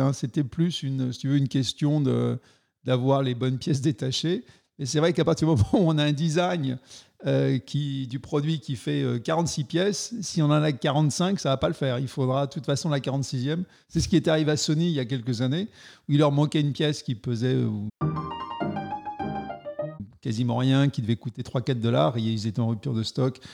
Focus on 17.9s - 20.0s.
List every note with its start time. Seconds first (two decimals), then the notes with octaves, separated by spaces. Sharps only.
18.01 F1 D#2 D#3 G3 D6
18.16 C6
18.31 A#5
18.40 C6
18.50 A#5
18.60 G#1 G2 F3 G#3 F5
18.76 G5
18.91 G#5
19.05 G#5
19.19 D2 C3 D#3 G#3 G5
19.35 G5
19.49 F5
19.65 D5
19.79 D#3 D#5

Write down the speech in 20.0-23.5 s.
quasiment rien, qui devait coûter 3-4 dollars, et ils étaient en rupture de stock.